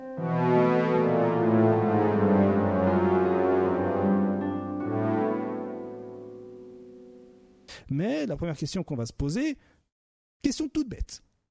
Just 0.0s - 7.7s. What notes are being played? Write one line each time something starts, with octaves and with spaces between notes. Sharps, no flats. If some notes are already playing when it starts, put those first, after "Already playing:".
Already playing: C4
B2 E3
A3
A#2 A3
A2 F4
G#2 A3
G2 C4
F#2 G#3
F4
F#2 G#4
G2 C4
G3
D4
A2 F#4
B3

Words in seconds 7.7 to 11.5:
Mais la première question qu'on va se poser, question toute bête.